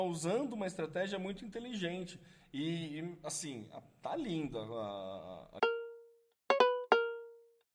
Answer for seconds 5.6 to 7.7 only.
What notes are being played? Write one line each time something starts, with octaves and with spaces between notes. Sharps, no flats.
A#4
C#5
B4
A#4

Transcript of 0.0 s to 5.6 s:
usando uma estratégia muito inteligente. E, e, assim, a- tá linda a-